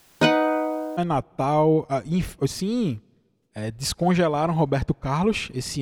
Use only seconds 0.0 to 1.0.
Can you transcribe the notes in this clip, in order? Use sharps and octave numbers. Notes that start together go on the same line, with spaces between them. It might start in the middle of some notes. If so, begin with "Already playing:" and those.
D#4 B4 F#5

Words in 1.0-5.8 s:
é Natal. Ah, inf... Sim, é, descongelaram Roberto Carlos esse